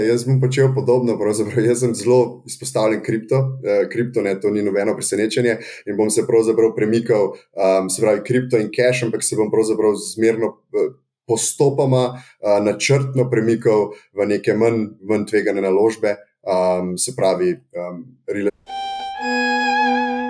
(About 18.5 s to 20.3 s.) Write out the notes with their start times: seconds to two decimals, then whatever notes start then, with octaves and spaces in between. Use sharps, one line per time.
18.68 G5
19.20 B3 G#5 D#7
19.79 B3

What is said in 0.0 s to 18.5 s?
Jaz bom počel podobno, jaz sem zelo izpostavljen kripto, eh, kripto ne, to ni nobeno presenečenje in bom se pravzaprav premikal, um, se pravi, kripto in cash, ampak se bom pravzaprav zmerno. Eh, postopoma, uh, načrtno premikal v neke manj, manj tvegane naložbe, um, se pravi, um, real